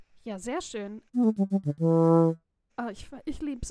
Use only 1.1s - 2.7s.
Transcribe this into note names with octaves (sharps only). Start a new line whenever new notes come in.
B3
A3
G3
G3
D3
E3